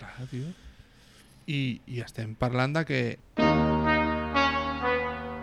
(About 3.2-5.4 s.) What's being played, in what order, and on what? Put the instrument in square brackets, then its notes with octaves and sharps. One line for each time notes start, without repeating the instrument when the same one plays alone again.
[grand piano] D#2 D#3 A#3 [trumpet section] D#4
[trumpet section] D#4
C#4
B3